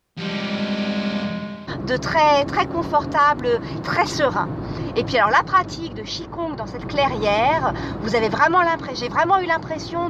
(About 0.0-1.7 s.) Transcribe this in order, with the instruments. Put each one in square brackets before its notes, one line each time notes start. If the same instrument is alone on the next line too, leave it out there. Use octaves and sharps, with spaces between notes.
[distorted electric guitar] F2 G3 [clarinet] G#3